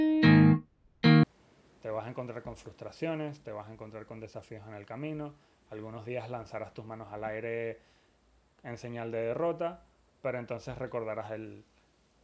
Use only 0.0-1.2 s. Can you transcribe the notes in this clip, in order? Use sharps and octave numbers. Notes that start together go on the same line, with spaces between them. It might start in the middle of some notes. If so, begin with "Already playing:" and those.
Already playing: D#4
G#2 D#3 A#3
D#3 A#3